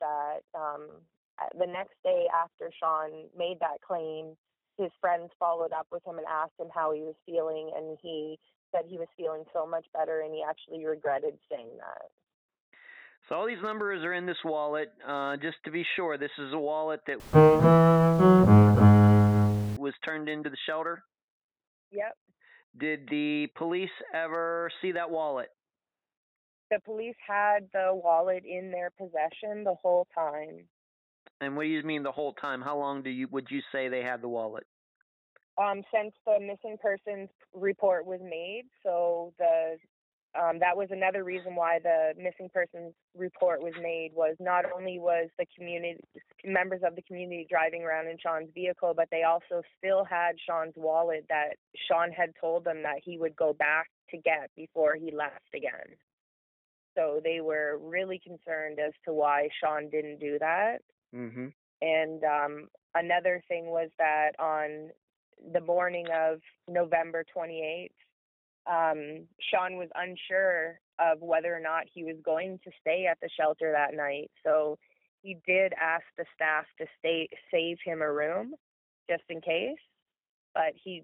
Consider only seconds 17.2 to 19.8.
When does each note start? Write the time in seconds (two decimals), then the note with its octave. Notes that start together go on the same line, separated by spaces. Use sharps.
17.33 D#3
17.62 E3
18.19 F#3
18.47 G#2
18.76 G#2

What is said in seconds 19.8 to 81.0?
was turned into the shelter. Yep. Did the police ever see that wallet? The police had the wallet in their possession the whole time. And what do you mean the whole time? How long do you would you say they had the wallet? Um, since the missing persons report was made, so the um, that was another reason why the missing persons report was made was not only was the community members of the community driving around in Sean's vehicle, but they also still had Sean's wallet that Sean had told them that he would go back to get before he left again. So they were really concerned as to why Sean didn't do that. Mm-hmm. And um, another thing was that on the morning of November 28th, um, Sean was unsure of whether or not he was going to stay at the shelter that night. So he did ask the staff to stay, save him a room just in case, but he